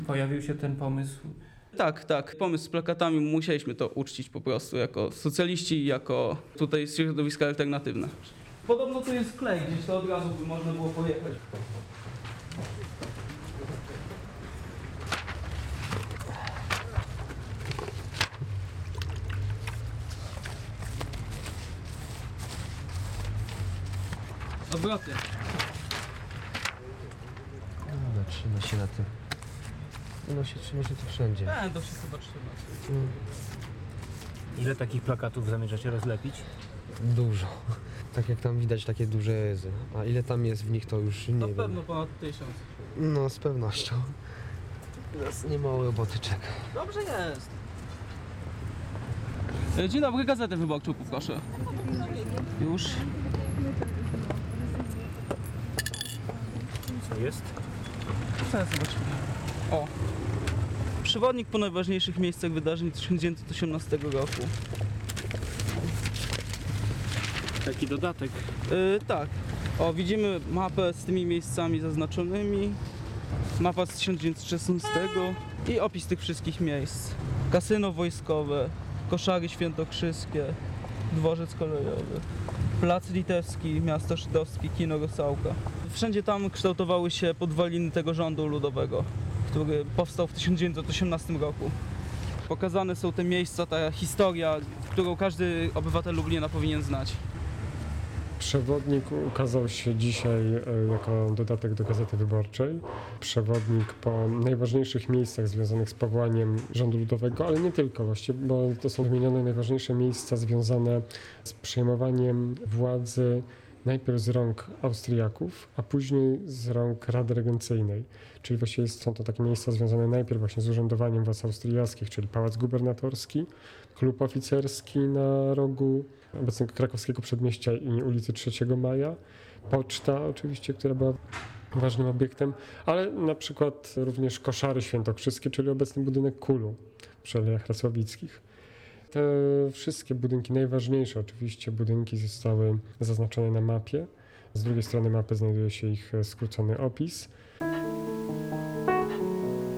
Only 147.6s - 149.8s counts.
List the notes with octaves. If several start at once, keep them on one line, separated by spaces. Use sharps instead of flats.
D#3 E4
A3
A3
D#3
D#3
A3
F#4
A3 G#4
F#3
B2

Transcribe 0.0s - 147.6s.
Pojawił się ten pomysł. Tak, tak. Pomysł z plakatami musieliśmy to uczcić po prostu jako socjaliści i jako tutaj środowiska alternatywne. Podobno tu jest klej, gdzieś to od razu by można było pojechać. Obroty. No, trzyma się na tym. No się trzyma się to wszędzie. Będą się chyba trzymać. Ile takich plakatów zamierzacie rozlepić? Dużo. Tak jak tam widać takie duże jezy. A ile tam jest w nich to już nie Na wiem. pewno ponad tysiąc. No z pewnością. Nas nie mało roboty czeka. Dobrze jest. E, Dzień dobry, gazetę wyborczą poproszę. Już. Co jest? Zaraz zobaczymy. O. Przewodnik po najważniejszych miejscach wydarzeń 1918 roku. Taki dodatek. Yy, tak. O, widzimy mapę z tymi miejscami zaznaczonymi. Mapa z 1916 i opis tych wszystkich miejsc. Kasyno wojskowe, koszary świętokrzyskie, dworzec kolejowy, plac litewski, miasto żydowskie, kino Rosałka. Wszędzie tam kształtowały się podwaliny tego rządu ludowego, który powstał w 1918 roku. Pokazane są te miejsca, ta historia, którą każdy obywatel Lublina powinien znać. Przewodnik ukazał się dzisiaj e, jako dodatek do Gazety Wyborczej. Przewodnik po najważniejszych miejscach związanych z powołaniem rządu ludowego, ale nie tylko właściwie, bo to są wymienione najważniejsze miejsca związane z przejmowaniem władzy najpierw z rąk Austriaków, a później z rąk Rady Regencyjnej. Czyli właściwie są to takie miejsca związane najpierw właśnie z urzędowaniem władz austriackich, czyli Pałac Gubernatorski, klub oficerski na rogu obecnego krakowskiego przedmieścia i ulicy 3 Maja, poczta oczywiście, która była ważnym obiektem, ale na przykład również koszary świętokrzyskie, czyli obecny budynek Kulu przy Alejach Racławickich. Te wszystkie budynki, najważniejsze oczywiście budynki zostały zaznaczone na mapie. Z drugiej strony mapy znajduje się ich skrócony opis